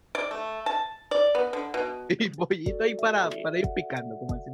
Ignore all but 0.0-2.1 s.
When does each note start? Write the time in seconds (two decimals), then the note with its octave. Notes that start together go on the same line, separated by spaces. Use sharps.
0.15 D5
0.31 A3
0.66 A5
1.11 D5
1.35 B3
1.53 D3
1.74 B2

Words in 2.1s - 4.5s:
Y pollito ahí para, para ir picando, como